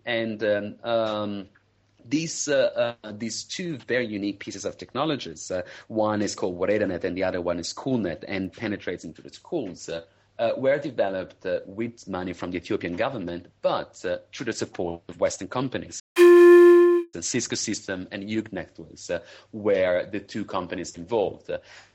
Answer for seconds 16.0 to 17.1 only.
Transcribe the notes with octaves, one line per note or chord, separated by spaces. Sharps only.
F4